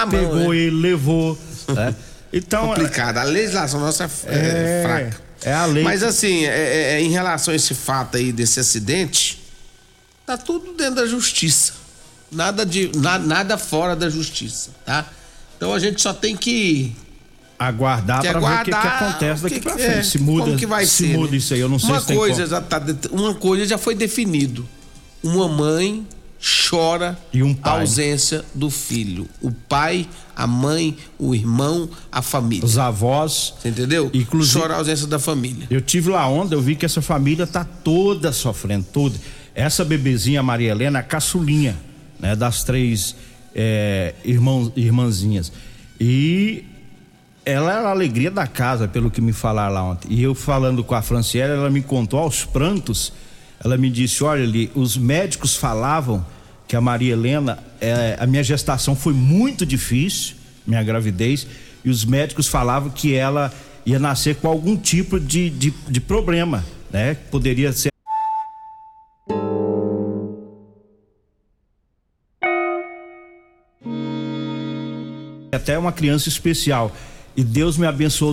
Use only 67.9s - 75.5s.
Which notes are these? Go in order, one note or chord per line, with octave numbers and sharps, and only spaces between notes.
A5
G#2 G3 G#3 A4
F4 D#5 F#5
C#3 A#3 D#4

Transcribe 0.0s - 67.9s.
mão. pegou né? ele, levou. né? Então Complicado. A legislação nossa é, É, fraca. é a lei Mas assim, é- é- é, em relação a esse fato aí desse acidente, tá tudo dentro da justiça. Nada de na- nada fora da justiça, tá? Então a gente só tem que aguardar para ver o que, que acontece daqui pra que frente. é, se muda, como que vai se ser, muda né? isso aí, eu não sei uma se coisa já tá uma coisa já foi definido. Uma mãe chora E um a ausência do filho. O pai, a mãe, o irmão, a família. Os avós. Você entendeu? Inclusive- Chora a ausência da família. Eu tive lá ontem, eu vi que essa família tá toda sofrendo, toda. Essa bebezinha Maria Helena, a caçulinha, né, das três é, irmãos, irmãzinhas. E ela era a alegria da casa, pelo que me falaram lá ontem. E eu falando com a Franciela, ela me contou aos prantos. Ela me disse: olha ali, os médicos falavam que a Maria Helena, é, a minha gestação foi muito difícil, minha gravidez, e os médicos falavam que ela ia nascer com algum tipo de, de, de problema, né? Poderia ser